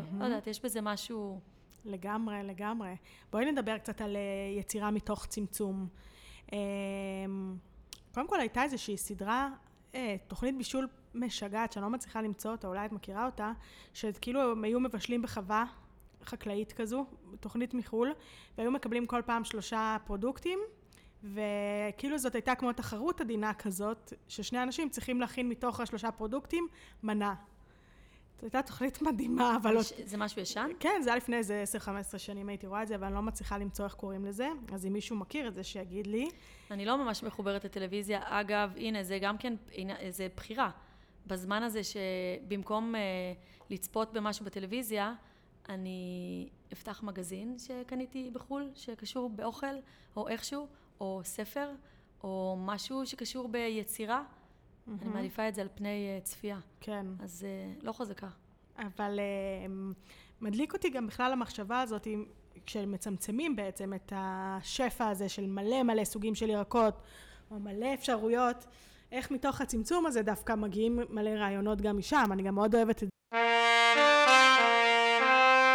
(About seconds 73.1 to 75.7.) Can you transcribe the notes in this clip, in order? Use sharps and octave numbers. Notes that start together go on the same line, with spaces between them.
A#3
D4
C4
A#3
C4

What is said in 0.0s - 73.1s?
Mm-hmm. לא יודעת, יש בזה משהו... לגמרי, לגמרי. בואי נדבר קצת על אה, יצירה מתוך צמצום. אה, קודם כל הייתה איזושהי סדרה, אה, תוכנית בישול משגעת, שאני לא מצליחה למצוא אותה, אולי את מכירה אותה, שכאילו הם היו מבשלים בחווה חקלאית כזו, תוכנית מחו"ל, והיו מקבלים כל פעם שלושה פרודוקטים, וכאילו זאת הייתה כמו תחרות עדינה כזאת, ששני אנשים צריכים להכין מתוך השלושה פרודוקטים מנה. זו הייתה תוכנית מדהימה, אבל... יש- זה משהו ישן? כן, זה היה לפני איזה 10-15 שנים הייתי רואה את זה, אבל אני לא מצליחה למצוא איך קוראים לזה. אז אם מישהו מכיר את זה, שיגיד לי. אני לא ממש מחוברת לטלוויזיה. אגב, הנה, זה גם כן, הנה, זה בחירה. בזמן הזה שבמקום uh, לצפות במשהו בטלוויזיה, אני אפתח מגזין שקניתי בחו"ל, שקשור באוכל, או איכשהו, או ספר, או משהו שקשור ביצירה. אני מעדיפה את זה על פני uh, צפייה. כן. אז uh, לא חזקה. אבל אה, מדליק אותי גם בכלל המחשבה הזאת, אם- כשמצמצמים בעצם את השפע הזה של מלא מלא סוגים של ירקות, או מלא אפשרויות, איך מתוך הצמצום הזה דווקא מגיעים מלא רעיונות גם משם, אני גם מאוד אוהבת את